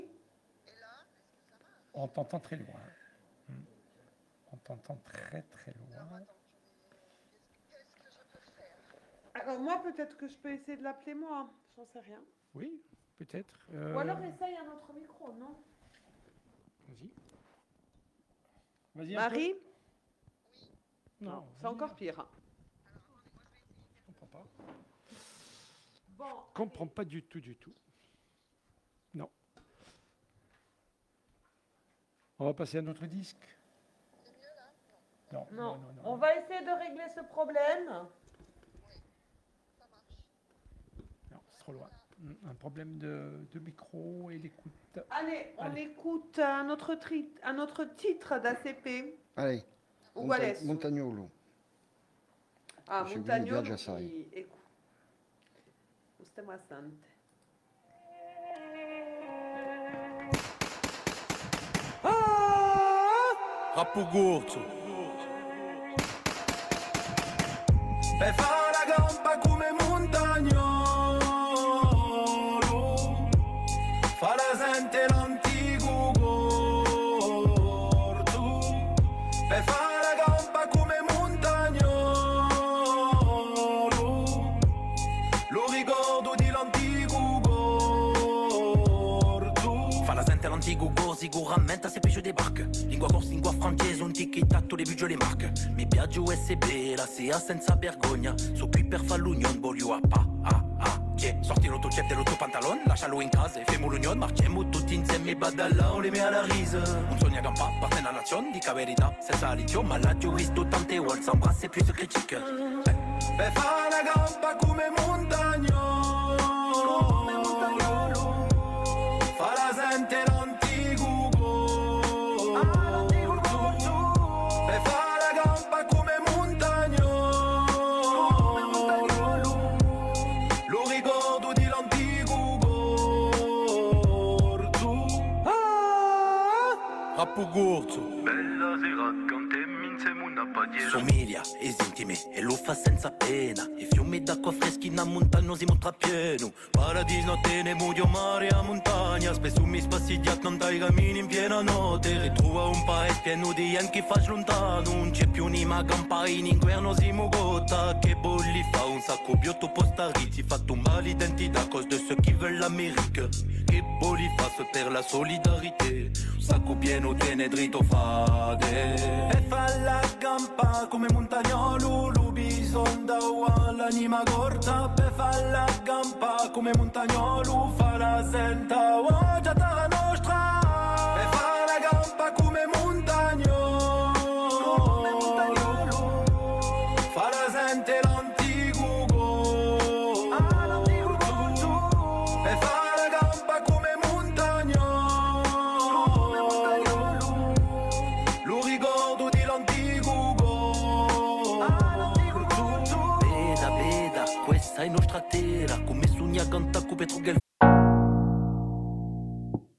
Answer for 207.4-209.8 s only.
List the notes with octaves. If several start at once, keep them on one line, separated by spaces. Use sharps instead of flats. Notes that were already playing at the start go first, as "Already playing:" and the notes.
A#1 A#3 C#5 F#5 G#5 A#5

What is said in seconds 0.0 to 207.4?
Et là, est-ce que ça marche? On t'entend très loin. Hmm. On t'entend très très Alors, loin. attends, je vais- qu'est-ce que je peux faire? Alors moi peut-être que je peux essayer de l'appeler moi, j'en sais rien. Oui, peut-être. euh, Ou alors essaye un autre micro, non? Vas-y. Vas-y. Marie peu. Non, C'est encore pire. Je comprends pas. Bon, comprends pas du tout, du tout. Non. On va passer à notre disque. Non, non. non, non, non. On va essayer de régler ce problème. Non, c'est trop loin. Un problème de, de micro et d'écoute. Allez, on Allez. écoute un autre, tri- un autre titre d'ACP. Allez. Monta- Montagnolo. Ah, Montagnolo la gamba sente l'antico corso Sicuramente se più débarque. Lingua corse, lingua francese Un tic-tac, tous les buts je les marque. Mi piace USB, la SEA senza vergogna qui per fare l'union, voglio a pa, ah, ah yeah. Sorti l'autocep dell'autopantalon, lascialo in casa e femo l'union Marciamo tutti insieme, badalla, on les met à la rise. Un sogno a campa, parte la nazione, dica verità Senza liceo, ma l'ha già visto tante volte S'embrasse più si critique la gamba come Rappugurzu Bella padiera Somiglia, esintime e lo fa senza pena. I fiumi d'acqua freschi in montagna si mostra pieno. Paradiso te ne muoio mare a montagna. Spesso mi spassigliat non dai cammini in piena notte. Ritrova un paese pieno di yen che fa lontano. Non c'è più ni ma campa in inverno si mogotta. Che bolli fa un sacco biotto postarizi Fa tomber l'identità à cause de ceux qui veulent l'Amérique Che bolli fa se per la solidarité Un sacco pieno tiene dritto fade E fa la campa come montagnolo Lo bisonda l'anima corta Per fa la campa come montagnolo Fa la senta oh, già terra nostra E fa la campa come montagnolo il